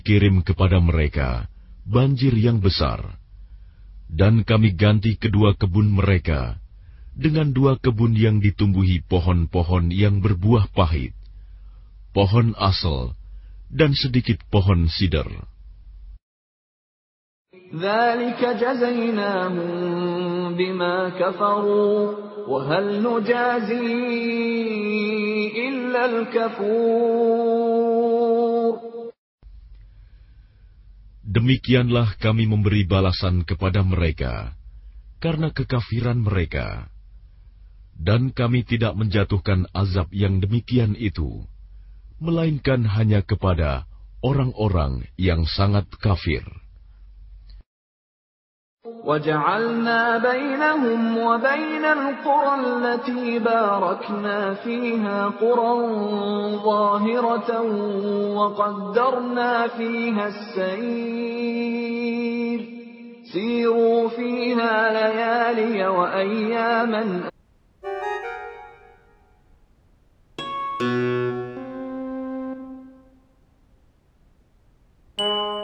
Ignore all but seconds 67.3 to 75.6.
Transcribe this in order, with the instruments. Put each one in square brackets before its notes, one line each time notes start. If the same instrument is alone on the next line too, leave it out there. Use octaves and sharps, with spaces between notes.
[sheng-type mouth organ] F#4 D5 [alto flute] G4
[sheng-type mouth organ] G#4 A#5 D#6 [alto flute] G#5
[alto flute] A#4 [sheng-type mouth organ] F#5 G5
[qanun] C#5
B2
[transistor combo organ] C4
[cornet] G#3 [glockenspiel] F#7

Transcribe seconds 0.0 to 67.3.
kirim kepada mereka banjir yang besar. Dan kami ganti kedua kebun mereka dengan dua kebun yang ditumbuhi pohon-pohon yang berbuah pahit, pohon asal, dan sedikit pohon sider. ذلك جزيناهم بما كفروا وهل نجازي إلا الكفور Demikianlah kami memberi balasan kepada mereka karena kekafiran mereka. Dan kami tidak menjatuhkan azab yang demikian itu, melainkan hanya kepada orang-orang yang sangat kafir. وجعلنا بينهم وبين القرى التي باركنا فيها قرى ظاهرة وقدرنا فيها السير سيروا فيها ليالي وأياما